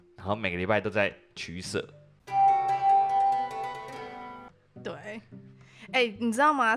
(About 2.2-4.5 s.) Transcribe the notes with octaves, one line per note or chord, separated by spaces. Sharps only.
C3 G3 E4 G4
F#4 A4
E4 G4
A3
B3
C4
B3
A3
B3
A3
C4
A2 G3 B3